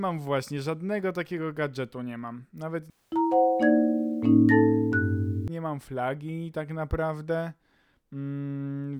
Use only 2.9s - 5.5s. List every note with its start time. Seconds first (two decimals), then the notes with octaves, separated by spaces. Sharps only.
3.12 E4 A#5
3.31 C5 F#5
3.60 A#3 D#4 D5 G#6
4.22 A2 A#3 C#4 D#4
4.49 D#4 A4 A5 A6 A#6
4.92 G2 F#6